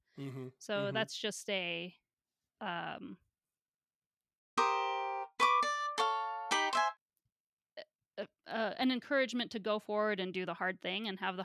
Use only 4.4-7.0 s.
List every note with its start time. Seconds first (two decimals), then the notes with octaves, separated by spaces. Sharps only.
4.57 G4 A#4 C5 D#6
5.40 B4 C#6 D6
5.63 D5
5.98 A4 C#5 F5
6.51 D#4 G4 B5
6.73 C5 E5 G#5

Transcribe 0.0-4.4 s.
Mm-hmm. So Mhm. that's just a um